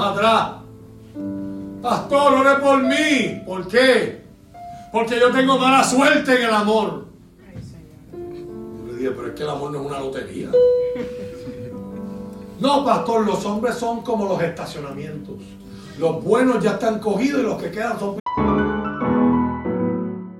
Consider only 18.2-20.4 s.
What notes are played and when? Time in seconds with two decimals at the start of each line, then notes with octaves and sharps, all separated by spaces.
18.26 B5
18.37 D2 D3 G#3 C#6
18.48 D6
18.58 F#6
18.85 E6
19.00 E2 B2 G#3 B3 C#6
19.33 B5
19.65 A2 F#3 B3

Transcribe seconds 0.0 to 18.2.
atrás. Pastor, ore por mí. ¿Por qué? Porque yo tengo mala suerte en el amor. Yo le dije, pero es que el amor no es una lotería. No, pastor, los hombres son como los estacionamientos. Los buenos ya están cogidos y los que quedan son